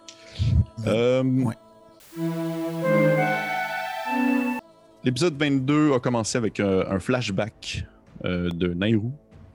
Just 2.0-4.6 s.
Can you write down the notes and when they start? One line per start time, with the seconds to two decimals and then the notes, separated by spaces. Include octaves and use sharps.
2.11 E3 E4
2.82 D#3 G#3 D4 C5
3.17 E5 F#5 G5 A5
4.05 B3 C#4 A5